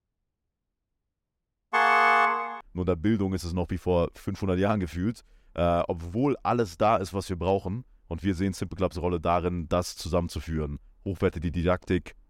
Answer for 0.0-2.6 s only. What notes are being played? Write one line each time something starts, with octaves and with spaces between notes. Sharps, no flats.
A#3 G#4 F#5 A5 C6 C#6